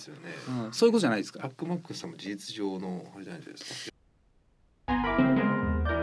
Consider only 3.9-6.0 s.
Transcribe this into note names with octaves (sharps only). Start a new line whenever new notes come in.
G1 B3 G#5 A#5 C6
E4 A#4 B5 D6
C#3 C4
G#3 B3 A#4 C5
D#2
E3 A#4 D5 G6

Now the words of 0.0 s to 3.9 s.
してないですよね。うん、そういうことじゃないですか。パックマックさんも事実上のあれじゃないですか？